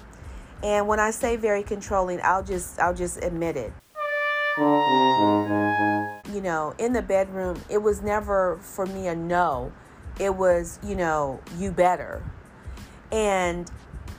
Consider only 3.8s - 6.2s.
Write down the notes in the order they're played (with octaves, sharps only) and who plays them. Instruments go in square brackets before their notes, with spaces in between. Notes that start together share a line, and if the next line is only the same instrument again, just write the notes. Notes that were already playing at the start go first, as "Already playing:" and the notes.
[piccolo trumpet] D5
[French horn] D3 [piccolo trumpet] A#5
[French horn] C3
G#2
[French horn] G#2 [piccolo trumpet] G#5
[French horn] G#2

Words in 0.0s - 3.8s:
and when I say very controlling, I'll just I'll just admit it.